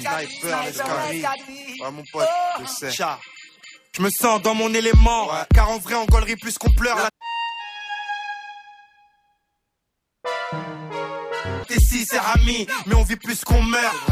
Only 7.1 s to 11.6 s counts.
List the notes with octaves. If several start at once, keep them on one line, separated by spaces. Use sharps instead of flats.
A#5
G#5
B4 D5 E5 F5 B5
D#3
G#4 A#4 C#5
A#4 E5 B5 F6 F#6 G#6
F#2 C3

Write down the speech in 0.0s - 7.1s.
Sniper, l'escalier. Ouais, mon pote, je sais. Je me sens dans mon élément, car en vrai on gaulerie plus qu'on pleure, la